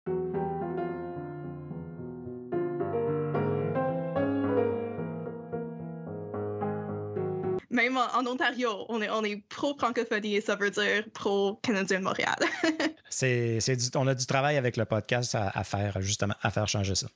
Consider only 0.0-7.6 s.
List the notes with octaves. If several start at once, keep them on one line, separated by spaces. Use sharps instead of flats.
E2 F#3 F#4
E2 G3 G4
E2 F4
F#4
F3 F4
F2
D3
F2
E2
B2
B2
D3 F3 F4
G2
A#3 A#4
D3
G#2 A#3 A#4
E3
C4 C5
E3
G#2 C#4 C#5
G#2
B4
A#3 A#4
G#2
E3 A#3 A#4
E3 A#3 A#4
E3 A#3 A#4
E3
G#2
G#2
D#3 G#3 G#4
G#2
D#3 F#3 F#4
A2 F#3 F#4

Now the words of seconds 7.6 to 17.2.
Même en, en Ontario, on est, on est pro-francophonie et ça veut dire pro-Canadien de Montréal. C'est, c'est du- on a du travail avec le podcast à, à faire, justement, à faire changer ça.